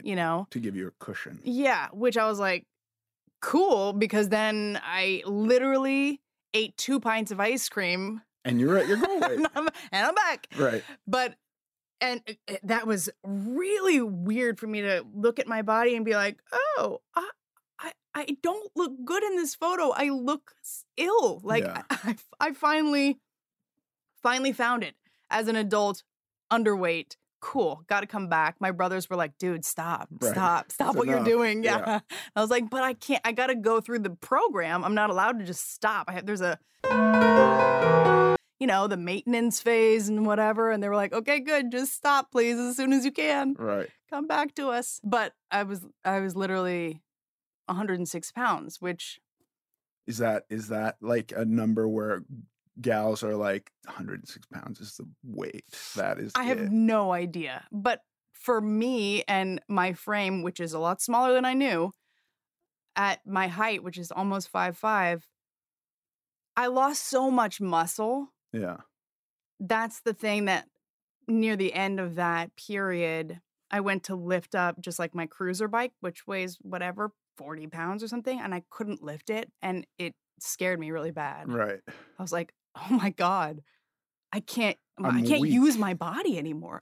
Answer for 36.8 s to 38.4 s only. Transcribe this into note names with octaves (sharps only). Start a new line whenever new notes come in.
C5
A3 B4
B4
A#4
B4
C3 C5
B4
E3 A#4
F#4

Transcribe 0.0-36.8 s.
you know? To give you a cushion. Yeah, which I was like, cool, because then I literally ate two pints of ice cream And you're at your goal weight. and I'm, and I'm back. right. But and it- that was really weird for me to look at my body and be like, oh, I, I, don't look good in this photo. I look ill. Like Yeah. I, I finally, finally found it as an adult, underweight. Cool, got to come back. My brothers were like, dude, stop, Right. stop, stop It's what enough. you're doing. Yeah. Yeah. I was like, but I can't, I got to go through the program. I'm not allowed to just stop. I have, there's a,